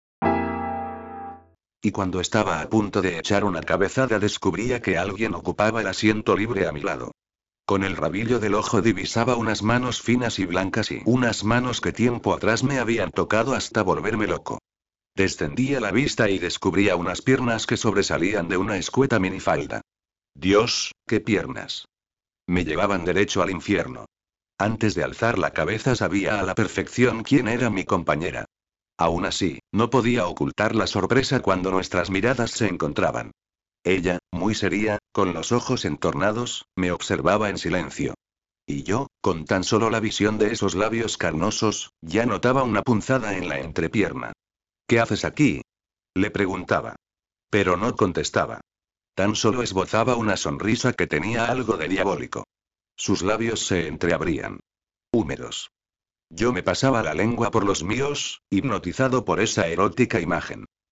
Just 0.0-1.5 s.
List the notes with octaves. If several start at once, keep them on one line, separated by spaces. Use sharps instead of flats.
F2 A#3 E4 G4 E5 G#5